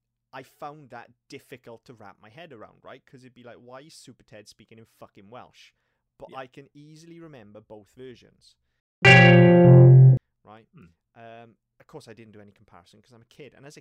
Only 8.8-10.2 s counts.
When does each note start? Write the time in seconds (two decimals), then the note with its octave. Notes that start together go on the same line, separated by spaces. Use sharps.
9.05 B2 F3 G4 C#5
9.64 C3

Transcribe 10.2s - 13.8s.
right? Hmm. Um, of course, I didn't do any comparison because I'm a kid, and as a